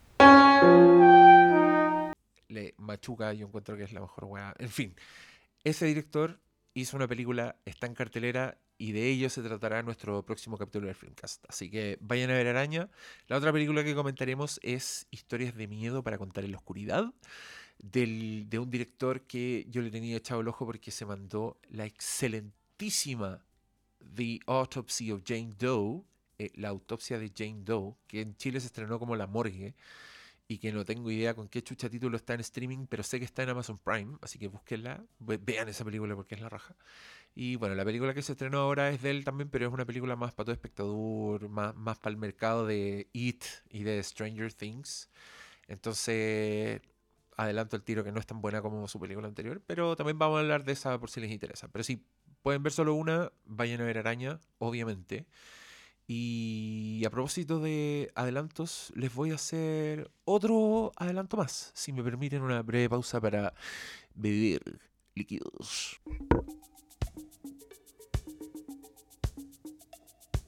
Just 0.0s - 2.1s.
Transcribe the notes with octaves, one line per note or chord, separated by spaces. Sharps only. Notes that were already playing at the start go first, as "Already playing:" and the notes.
C#4
F3
G5
D#4